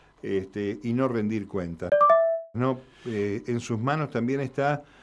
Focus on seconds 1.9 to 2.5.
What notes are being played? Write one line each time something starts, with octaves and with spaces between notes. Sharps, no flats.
D5
D6
E5